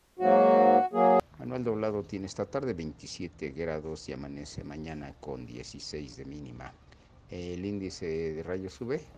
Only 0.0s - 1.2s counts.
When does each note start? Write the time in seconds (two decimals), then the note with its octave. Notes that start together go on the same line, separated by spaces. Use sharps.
0.19 G#2 F#3 A#3 F#4
0.93 F#3 A#3 G#4